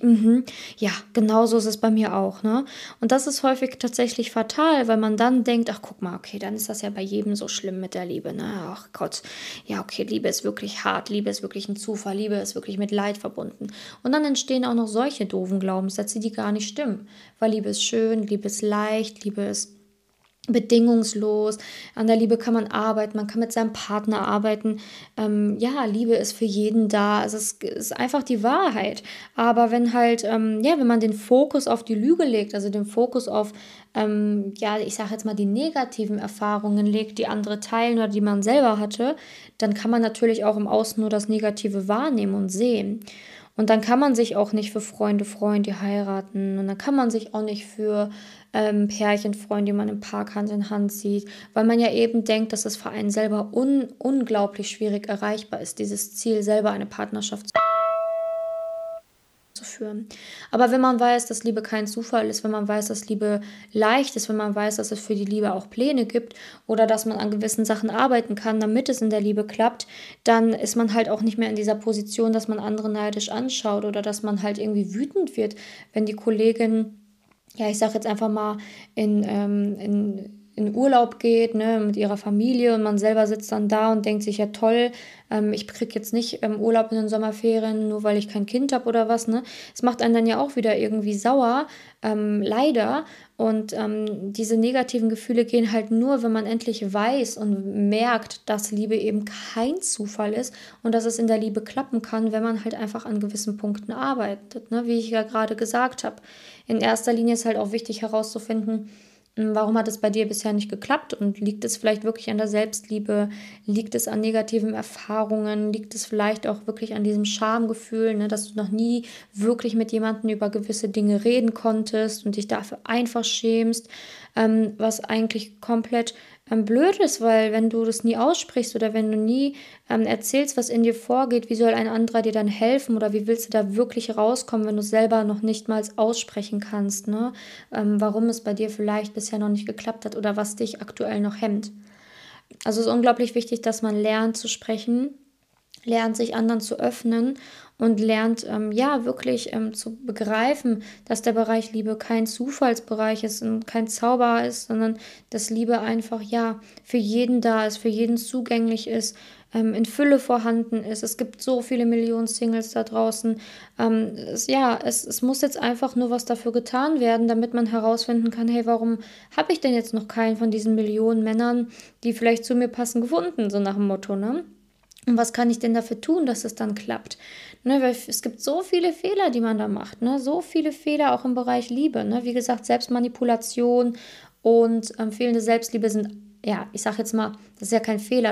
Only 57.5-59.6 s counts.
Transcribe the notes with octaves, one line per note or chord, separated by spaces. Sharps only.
E5 C#6 E6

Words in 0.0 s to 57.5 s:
Mhm. Ja, genau so ist es bei mir auch. Ne? Und das ist häufig tatsächlich fatal, weil man dann denkt, ach guck mal, okay, dann ist das ja bei jedem so schlimm mit der Liebe. Ne? Ach Gott, ja, okay, Liebe ist wirklich hart, Liebe ist wirklich ein Zufall, Liebe ist wirklich mit Leid verbunden. Und dann entstehen auch noch solche doofen Glaubenssätze, die gar nicht stimmen. Weil Liebe ist schön, Liebe ist leicht, Liebe ist bedingungslos. An der Liebe kann man arbeiten, man kann mit seinem Partner arbeiten. Ähm, ja, Liebe ist für jeden da. Also es ist einfach die Wahrheit. Aber wenn halt, ähm, ja, wenn man den Fokus auf die Lüge legt, also den Fokus auf, ähm, ja, ich sage jetzt mal die negativen Erfahrungen legt, die andere teilen oder die man selber hatte, dann kann man natürlich auch im Außen nur das Negative wahrnehmen und sehen. Und dann kann man sich auch nicht für Freunde freuen, die heiraten. Und dann kann man sich auch nicht für ähm, Pärchen freuen, die man im Park Hand in Hand sieht, weil man ja eben denkt, dass für einen selber un unglaublich schwierig erreichbar ist, dieses Ziel, selber eine Partnerschaft